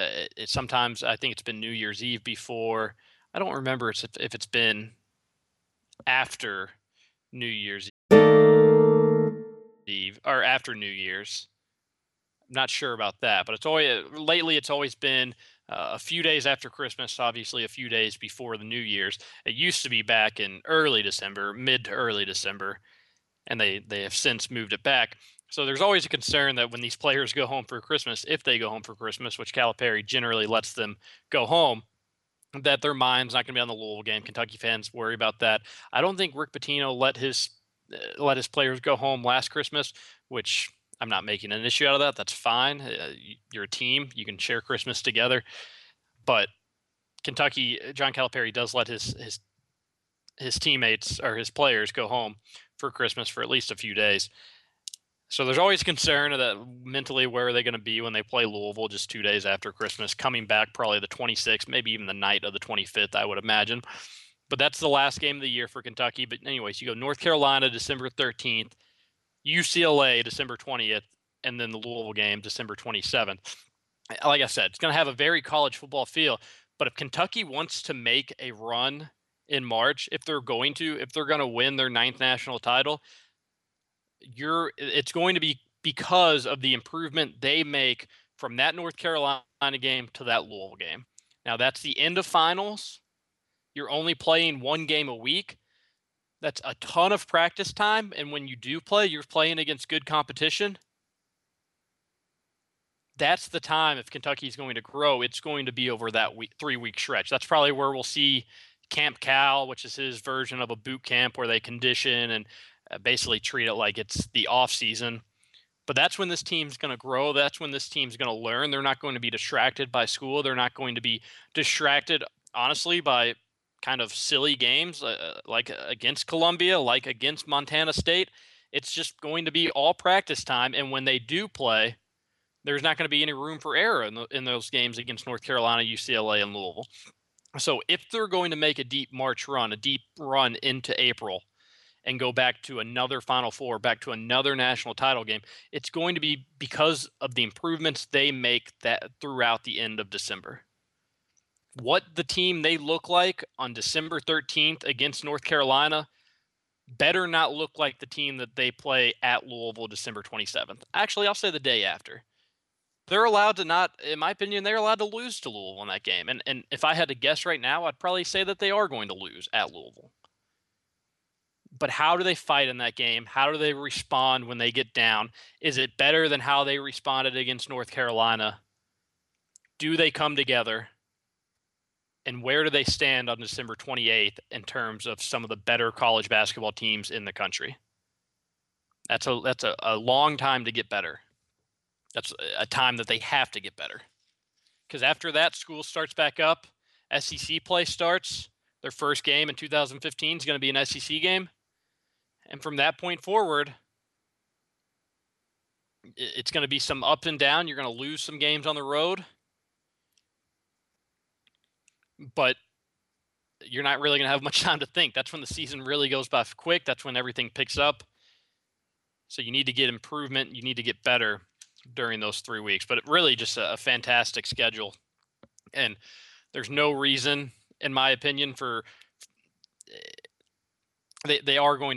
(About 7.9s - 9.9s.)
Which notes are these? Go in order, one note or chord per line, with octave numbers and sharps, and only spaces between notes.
D#3 A3 A#3 A4 D5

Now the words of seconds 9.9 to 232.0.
Eve or after New Year's. I'm not sure about that, but it's always lately it's always been uh, a few days after Christmas, obviously a few days before the New Year's. It used to be back in early December, mid to early December, and they they have since moved it back. So there's always a concern that when these players go home for Christmas, if they go home for Christmas, which Calipari generally lets them go home, that their mind's not going to be on the Louisville game. Kentucky fans worry about that. I don't think Rick Pitino let his let his players go home last Christmas, which I'm not making an issue out of that. That's fine. Uh, you're a team. You can share Christmas together. But Kentucky, John Calipari does let his his his teammates or his players go home for Christmas for at least a few days. So there's always concern that mentally where are they going to be when they play Louisville just two days after Christmas, coming back probably the 26th, maybe even the night of the 25th, I would imagine. But that's the last game of the year for Kentucky. But anyways, you go North Carolina December 13th, UCLA December 20th, and then the Louisville game December 27th. Like I said, it's going to have a very college football feel. But if Kentucky wants to make a run in March, if they're going to, if they're going to win their ninth national title, you're it's going to be because of the improvement they make from that North Carolina game to that Louisville game. Now that's the end of finals. You're only playing one game a week. That's a ton of practice time. And when you do play, you're playing against good competition. That's the time if Kentucky is going to grow, it's going to be over that week, three week stretch. That's probably where we'll see Camp Cal, which is his version of a boot camp where they condition and uh, basically treat it like it's the off season. But that's when this team's going to grow. That's when this team's going to learn. They're not going to be distracted by school. They're not going to be distracted, honestly, by kind of silly games uh, uh like against Columbia, like against Montana State. It's just going to be all practice time. And when they do play, there's not going to be any room for error in, the, in those games against North Carolina, UCLA, and Louisville. So if they're going to make a deep March run, a deep run into April, and go back to another Final Four, back to another national title game, it's going to be because of the improvements they make that throughout the end of December. What the team they look like on December 13th against North Carolina better not look like the team that they play at Louisville December 27th. Actually, I'll say the day after. They're allowed to not, in my opinion, they're allowed to lose to Louisville in that game. And and if I had to guess right now, I'd probably say that they are going to lose at Louisville but how do they fight in that game? How do they respond when they get down? Is it better than how they responded against North Carolina? Do they come together? And where do they stand on December 28th in terms of some of the better college basketball teams in the country? That's a that's a, a long time to get better. That's a time that they have to get better. Because after that, school starts back up. SEC play starts. Their first game in 2015 is going to be an SEC game. And from that point forward, it's going to be some up and down. You're going to lose some games on the road, but you're not really going to have much time to think. That's when the season really goes by quick. That's when everything picks up. So you need to get improvement. You need to get better during those three weeks. But it really, just a, a fantastic schedule. And there's no reason, in my opinion, for eh, they, they are going